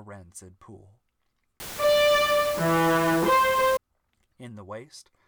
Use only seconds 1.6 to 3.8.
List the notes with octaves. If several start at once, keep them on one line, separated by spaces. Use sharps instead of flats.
D5
E3
C5